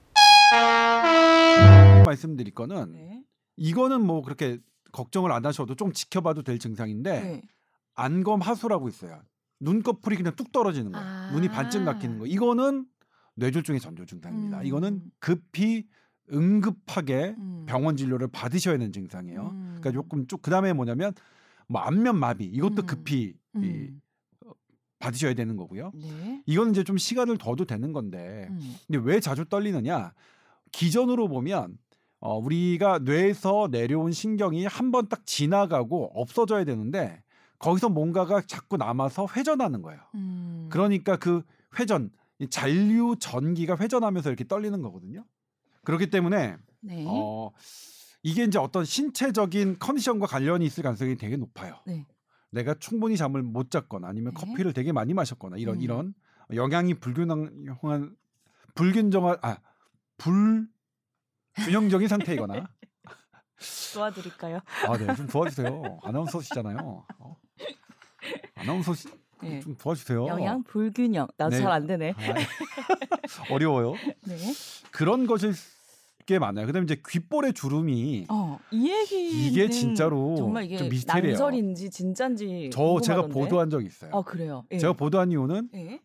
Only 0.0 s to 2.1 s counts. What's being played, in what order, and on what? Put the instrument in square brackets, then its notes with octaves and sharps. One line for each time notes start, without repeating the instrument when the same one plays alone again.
[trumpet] G#5
A#3
E4
[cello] G2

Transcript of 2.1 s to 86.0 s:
말씀드릴 거는 네. 이거는 뭐 그렇게 걱정을 안 하셔도 좀 지켜봐도 될 증상인데 네. 안검 하수라고 있어요. 눈꺼풀이 그냥 뚝 떨어지는 거예요. 아. 눈이 반쯤 막히는 거. 이거는 뇌졸중의 전조 증상입니다. 음. 이거는 급히 응급하게 음. 병원 진료를 받으셔야 되는 증상이에요. 음. 그러니까 조금 쭉 그다음에 뭐냐면 뭐 안면 마비 이것도 음. 급히 이 음. 받으셔야 되는 거고요. 네. 이거는 이제 좀 시간을 둬도 되는 건데 음. 근데 왜 자주 떨리느냐? 기전으로 보면 어, 우리가 뇌에서 내려온 신경이 한 번 딱 지나가고 없어져야 되는데 거기서 뭔가가 자꾸 남아서 회전하는 거예요. 음. 그러니까 그 회전, 이 잔류 전기가 회전하면서 이렇게 떨리는 거거든요. 그렇기 때문에 네. 어, 이게 이제 어떤 신체적인 컨디션과 관련이 있을 가능성이 되게 높아요. 네. 내가 충분히 잠을 못 잤거나 아니면 네. 커피를 되게 많이 마셨거나 이런 음. 이런 영양이 불균형한 불균정한 아 불 균형적인 상태이거나 도와드릴까요? 아 네 좀 도와주세요 아나운서시잖아요 어. 아나운서시 네. 좀 도와주세요 영양 불균형. 나도 네. 잘안 되네. 아, 어려워요 네. 그런 것일 게 많아요 그다음에 이제 귓볼의 주름이 어, 이 얘기 이게 진짜로 정말 이게 좀 미스테리예요. 난설인지 진짠지 저 제가 궁금하던데. 보도한 적이 있어요 아 그래요. 예. 제가 보도한 이유는 예.